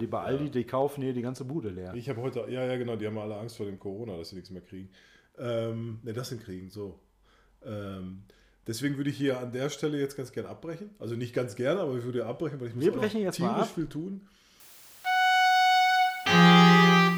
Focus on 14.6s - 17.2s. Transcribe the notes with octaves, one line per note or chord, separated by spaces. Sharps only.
F#5
F3 G4 G#4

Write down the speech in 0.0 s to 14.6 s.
die bei Aldi, die kaufen hier die ganze Bude leer. Ich habe heute, ja, ja, genau, die haben alle Angst vor dem Corona, dass sie nichts mehr kriegen. Ähm, ne, das sind kriegen, so. Ähm, deswegen würde ich hier an der Stelle jetzt ganz gern abbrechen. Also nicht ganz gerne, aber ich würde abbrechen, weil ich muss Wir brechen jetzt mal ab. viel tun.